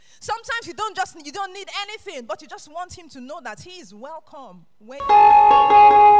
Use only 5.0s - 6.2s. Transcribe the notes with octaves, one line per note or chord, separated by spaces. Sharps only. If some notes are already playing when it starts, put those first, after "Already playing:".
Already playing: C#5
G#4 A5
G#4
C#5
G#4
G#4